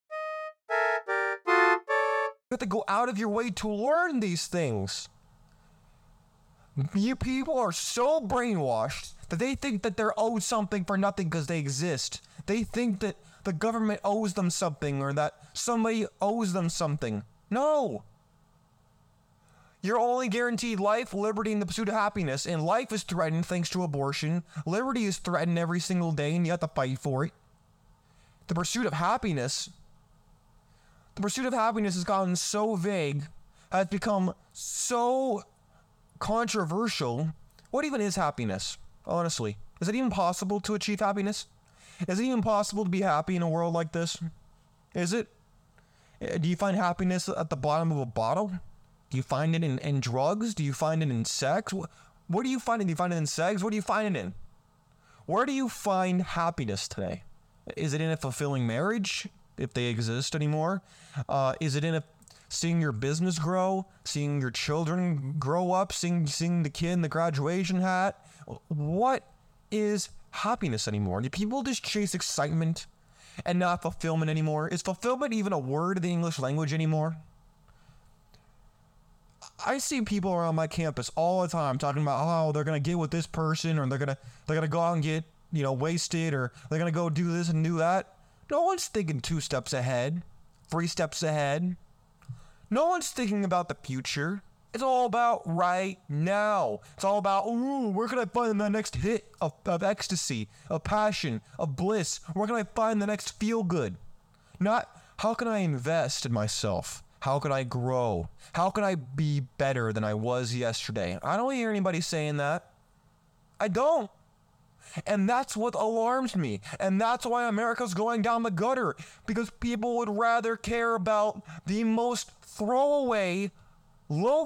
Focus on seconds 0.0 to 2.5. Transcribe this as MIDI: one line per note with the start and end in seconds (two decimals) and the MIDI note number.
0.11 0.47 75
0.70 0.96 69
0.70 0.96 70
0.70 0.96 76
0.70 0.96 80
1.08 1.33 67
1.08 1.33 70
1.08 1.33 74
1.47 1.73 65
1.47 1.73 66
1.47 1.73 69
1.47 1.73 81
1.47 1.73 84
1.47 1.73 87
1.89 2.26 69
1.89 2.26 73
1.89 2.26 74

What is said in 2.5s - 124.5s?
have to go out of your way to learn these things. You people are so brainwashed that they think that they're owed something for nothing because they exist. They think that the government owes them something or that somebody owes them something. No. You're only guaranteed life, liberty, and the pursuit of happiness, and life is threatened thanks to abortion. Liberty is threatened every single day, and you have to fight for it. The pursuit of happiness, the pursuit of happiness has gotten so vague, has become so controversial. What even is happiness? Honestly, is it even possible to achieve happiness? Is it even possible to be happy in a world like this? Is it? Uh, Do you find happiness at the bottom of a bottle? Do you find it in, in drugs? Do you find it in sex? What, what do you find it? Do you find it in sex? What do you find it in? Where do you find happiness today? Is it in a fulfilling marriage, if they exist anymore? Uh, is it in a seeing your business grow, seeing your children grow up, seeing seeing the kid in the graduation hat? What is happiness anymore? Do people just chase excitement and not fulfillment anymore? Is fulfillment even a word in the English language anymore? I see people around my campus all the time talking about oh they're gonna get with this person or they're gonna they're gonna go out and get you know wasted or they're gonna go do this and do that. No one's thinking two steps ahead, three steps ahead. No one's thinking about the future. It's all about right now. It's all about ooh, where can I find the next hit of, of ecstasy, of passion, of bliss? Where can I find the next feel good? Not how can I invest in myself? How can I grow? How can I be better than I was yesterday? I don't hear anybody saying that. I don't. And that's what alarms me. And that's why America's going down the gutter. Because people would rather care about the most throwaway, low